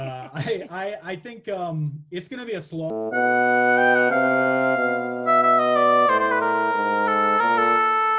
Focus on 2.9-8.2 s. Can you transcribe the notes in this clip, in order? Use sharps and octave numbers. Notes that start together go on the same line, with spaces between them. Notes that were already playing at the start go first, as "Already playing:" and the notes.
Already playing: A2
B2 F#5
G5
F#5
C3 F5
B2
E5
E5
D#5
D5
A2 C5
C5
B4
A#4
G#2
A4
A#2 A#4
A4